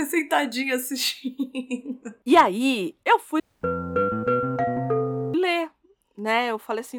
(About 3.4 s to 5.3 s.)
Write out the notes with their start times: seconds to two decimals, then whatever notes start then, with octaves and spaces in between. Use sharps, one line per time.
3.63 F2 B4
3.96 G2 B4
4.12 A2
4.26 B2 B4
4.43 C3
4.59 C3 F5
4.67 B2
4.76 C3
4.90 A4